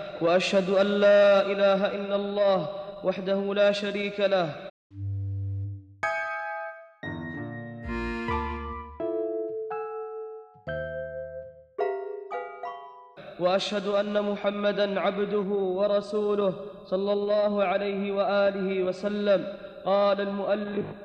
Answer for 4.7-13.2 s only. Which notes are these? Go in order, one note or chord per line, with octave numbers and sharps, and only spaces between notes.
G2
E5 G#5 D#6 G6 G#6 C#7
G1 E2 A#6
A#2 D3
A1 A#3 F4
D2 A#4 A5 B5 D6
E4 F4 A4 E5
F#5 G#5 E6
D#2 C5 E5 G6
G4 G#4 B4 E5 F5 A#5
B4 F5 G#5 D#6
F5 B5 C#6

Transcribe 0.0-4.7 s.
وأشهد أن لا إله إلا الله وحده لا شريك له